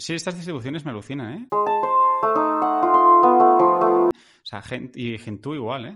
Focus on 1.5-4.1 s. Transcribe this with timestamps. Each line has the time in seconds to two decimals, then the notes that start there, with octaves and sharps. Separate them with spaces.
1.52 G#3
1.66 A5
1.83 C5
2.23 A3
2.35 D#4
2.62 F#5
2.83 F4
2.94 C6
3.23 B3
3.40 A3
3.59 F3
3.81 A3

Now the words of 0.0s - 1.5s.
Sí, estas distribuciones me alucinan, ¿eh?